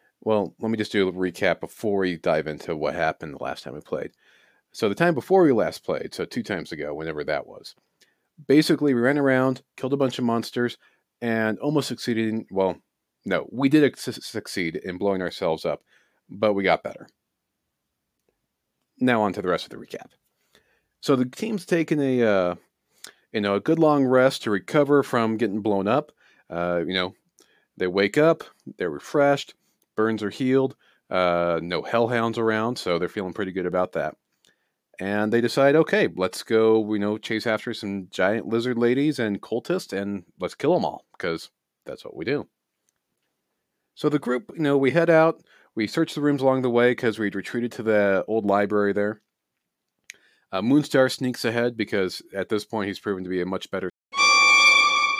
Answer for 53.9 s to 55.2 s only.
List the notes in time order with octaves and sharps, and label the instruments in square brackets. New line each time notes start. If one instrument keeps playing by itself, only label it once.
[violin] C#6 D6